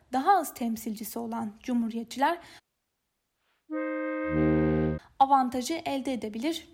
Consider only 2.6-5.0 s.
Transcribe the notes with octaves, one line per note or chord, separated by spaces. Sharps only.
D#4 C5
D#2